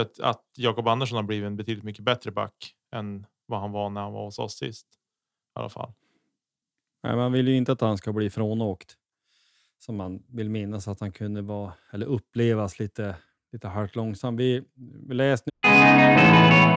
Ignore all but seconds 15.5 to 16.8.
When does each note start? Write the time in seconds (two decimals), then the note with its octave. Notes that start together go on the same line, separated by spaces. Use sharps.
15.64 C#3 G#3 B3 G#4
15.82 D#4
15.98 D#4
16.15 A2 E3 G#3 B3 A4
16.33 B4
16.51 C#5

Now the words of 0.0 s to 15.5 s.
att, att Jakob Andersson har blivit en betydligt mycket bättre back än vad han var när han var hos oss sist. I alla fall. Nej, man vill ju inte att han ska bli frånåkt som man vill minnas att han kunde vara eller upplevas lite, lite halvt långsam. Vi, vi läste